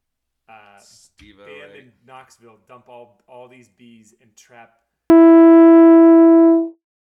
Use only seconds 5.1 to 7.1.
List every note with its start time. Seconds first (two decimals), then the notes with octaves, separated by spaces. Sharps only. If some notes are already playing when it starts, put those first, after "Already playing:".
Already playing: E4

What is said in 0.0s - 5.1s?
uh, Steve Bam right? in Knoxville dump all all these bees and trap.